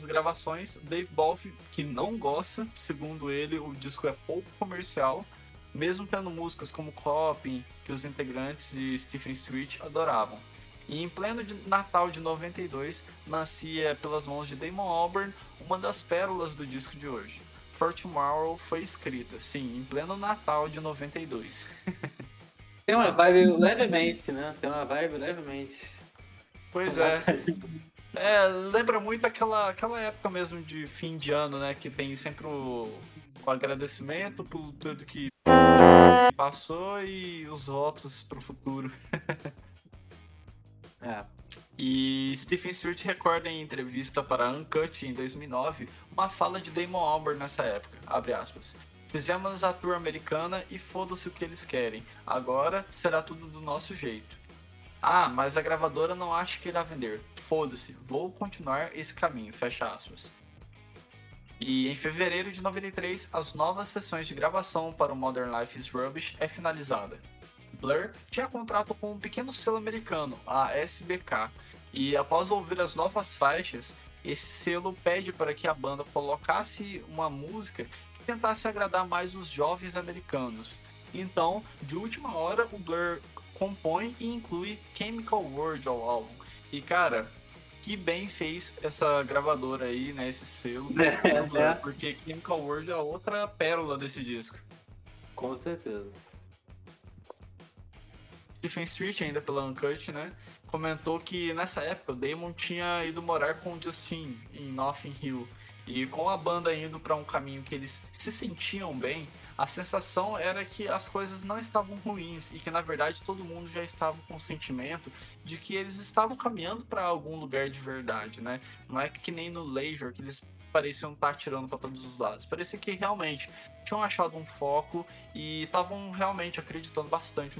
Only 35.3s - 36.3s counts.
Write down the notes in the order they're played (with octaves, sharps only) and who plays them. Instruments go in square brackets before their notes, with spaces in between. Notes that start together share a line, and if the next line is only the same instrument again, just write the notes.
[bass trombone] E2 [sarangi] C4
[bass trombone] F2 [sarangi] B3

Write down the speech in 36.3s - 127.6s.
passou e os votos pro futuro. É. E Stephen Stewart recorda em entrevista para Uncut em 2009 uma fala de Damon Albarn nessa época, abre aspas. Fizemos a tour americana e foda-se o que eles querem. Agora será tudo do nosso jeito. Ah, mas a gravadora não acha que irá vender. Foda-se, vou continuar esse caminho, fecha aspas. E em fevereiro de 93, as novas sessões de gravação para o Modern Life is Rubbish é finalizada. Blur tinha contrato com um pequeno selo americano, a SBK, e após ouvir as novas faixas, esse selo pede para que a banda colocasse uma música que tentasse agradar mais os jovens americanos. Então, de última hora, o Blur compõe e inclui Chemical World ao álbum. E cara, que bem fez essa gravadora aí, né, esse selo, É, porque Chemical World é outra pérola desse disco. Com certeza. Stephen Street, ainda pela Uncut, né? Comentou que nessa época o Damon tinha ido morar com o Justin em Nothing Hill. E com a banda indo para um caminho que eles se sentiam bem, a sensação era que as coisas não estavam ruins e que na verdade todo mundo já estava com o sentimento de que eles estavam caminhando para algum lugar de verdade, né? Não é que nem no Leisure que eles pareciam estar atirando para todos os lados. Parecia que realmente tinham achado um foco e estavam realmente acreditando bastante